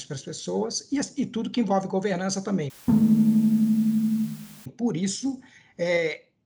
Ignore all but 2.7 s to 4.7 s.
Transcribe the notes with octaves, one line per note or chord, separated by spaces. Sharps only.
D#3 G#3 A3 B3